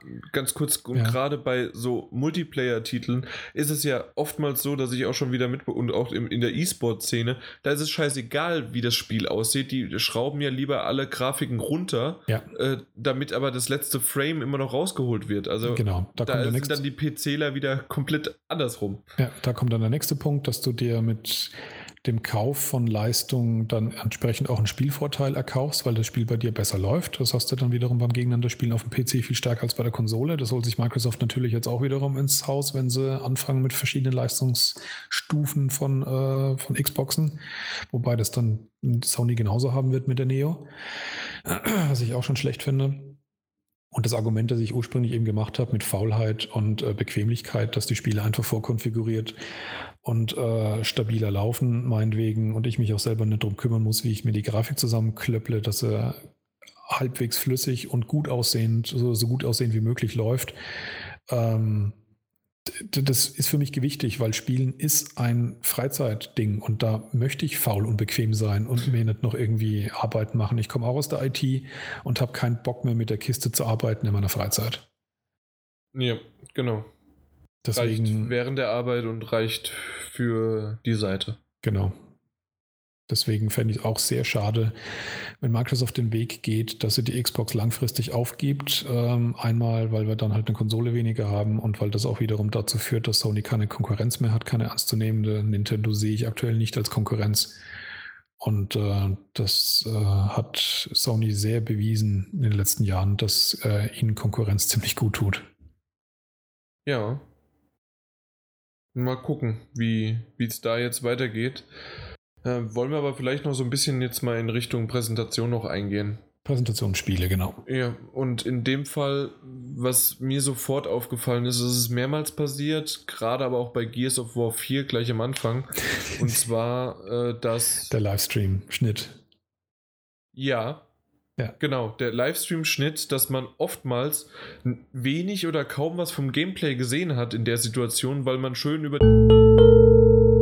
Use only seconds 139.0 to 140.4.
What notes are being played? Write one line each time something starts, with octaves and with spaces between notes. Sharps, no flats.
C2 A#2 A3 A4
A4
A#4